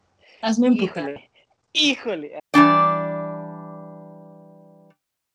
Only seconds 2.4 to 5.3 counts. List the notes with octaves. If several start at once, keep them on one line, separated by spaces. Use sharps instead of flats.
E3 G3 D4 D5